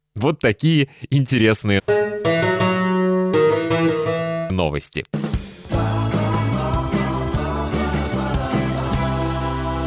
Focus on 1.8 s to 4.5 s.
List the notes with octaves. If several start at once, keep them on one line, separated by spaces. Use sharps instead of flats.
G#3
E3
F#3
F#3
D#3
E3
E3
D#3
E3